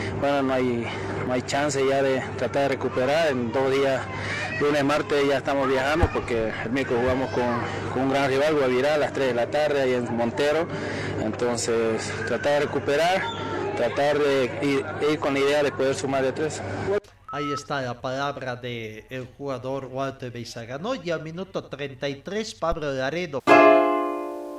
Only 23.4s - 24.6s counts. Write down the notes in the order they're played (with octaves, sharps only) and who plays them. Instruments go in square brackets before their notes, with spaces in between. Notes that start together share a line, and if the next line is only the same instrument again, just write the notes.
[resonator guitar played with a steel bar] D4 F4 G#4 C5 E5